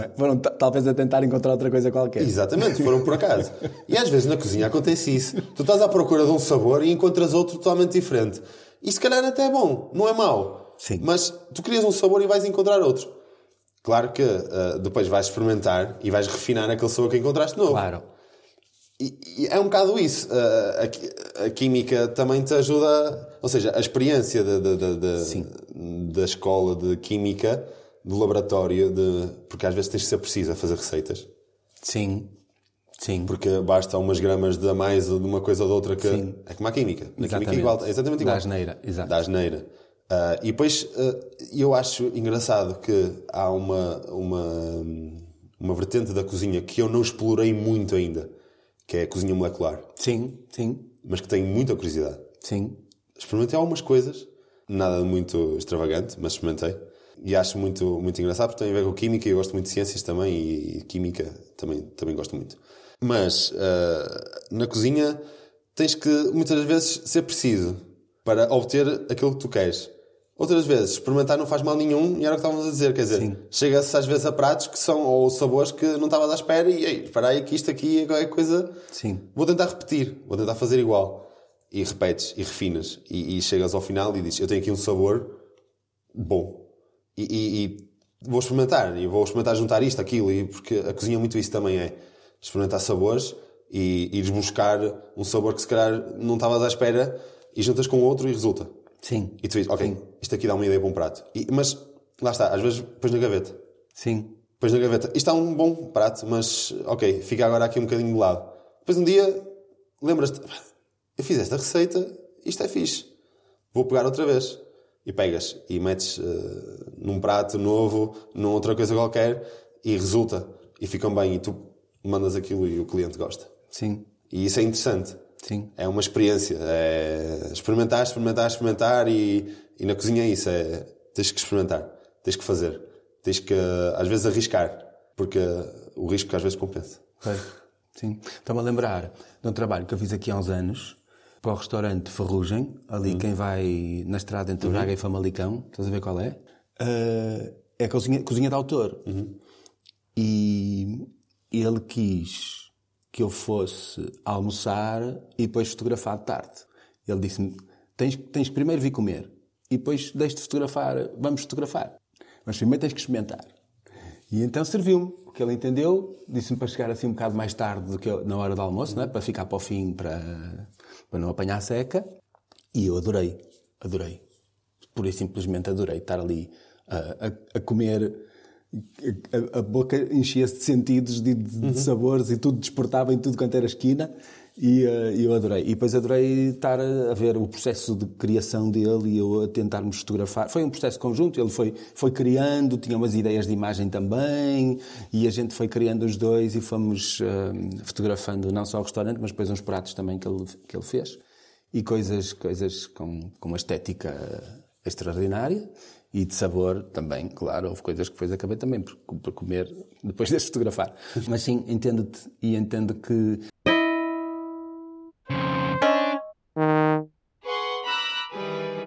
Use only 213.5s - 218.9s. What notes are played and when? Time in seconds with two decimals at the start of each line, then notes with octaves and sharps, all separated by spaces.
213.66 E4 D#5
215.30 F2 C#3 C5
215.82 C#4 D4 D#5 E6
216.57 D#3
217.44 G#4 B4 F#5 C6 C#6
217.85 A#5 B5 D6 E6 F#6 A#6
218.31 D#3 E3 G3 G#4 B4